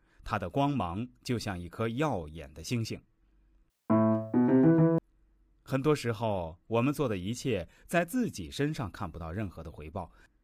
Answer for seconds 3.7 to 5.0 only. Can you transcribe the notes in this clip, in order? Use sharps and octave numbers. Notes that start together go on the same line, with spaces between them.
A2
B2
C3
E3
E3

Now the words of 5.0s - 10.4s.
很多时候，我们做的一切在自己身上看不到任何的回报，